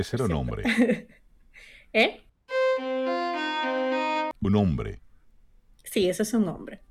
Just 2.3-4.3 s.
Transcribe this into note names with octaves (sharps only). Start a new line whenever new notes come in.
C5
C4
F4
D#4
C4
D#4